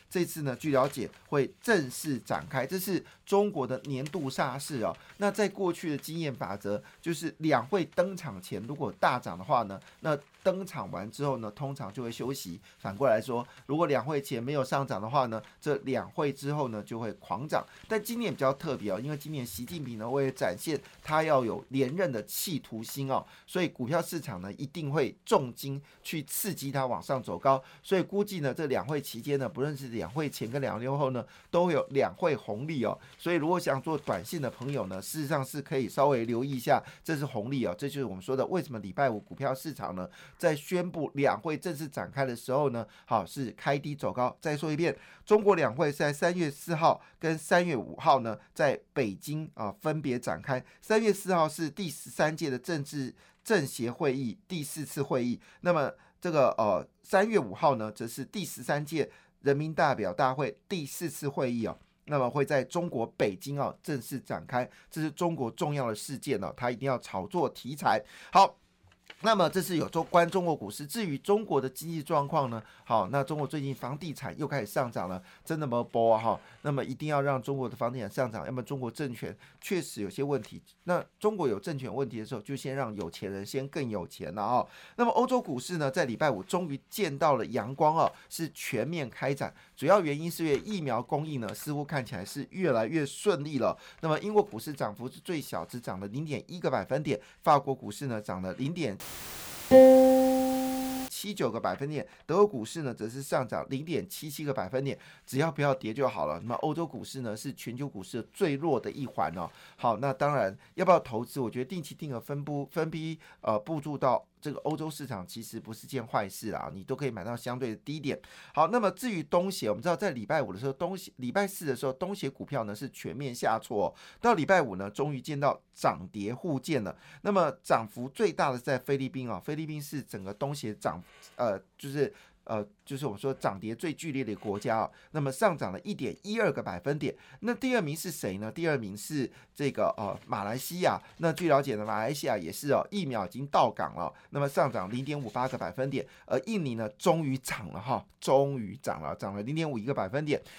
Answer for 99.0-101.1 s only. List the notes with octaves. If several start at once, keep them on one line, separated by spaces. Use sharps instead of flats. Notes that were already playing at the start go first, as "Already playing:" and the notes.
C4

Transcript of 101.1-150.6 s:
七九个百分点，德国股市呢则是上涨零点七七个百分点，只要不要跌就好了。那么欧洲股市呢是全球股市最弱的一环哦。好，那当然要不要投资？我觉得定期定额分布分批呃步入到。这个欧洲市场其实不是件坏事啊，你都可以买到相对的低点。好，那么至于东协，我们知道在礼拜五的时候，东协礼拜四的时候，东协股票呢是全面下挫，到礼拜五呢，终于见到涨跌互见了。那么涨幅最大的在菲律宾啊，菲律宾是整个东协涨，呃，就是。呃，就是我们说涨跌最剧烈的国家啊，那么上涨了一点一二个百分点。那第二名是谁呢？第二名是这个呃马来西亚。那据了解呢，马来西亚也是哦，疫苗已经到港了，那么上涨零点五八个百分点。而印尼呢，终于涨了哈，终于涨了，涨了零点五一个百分点。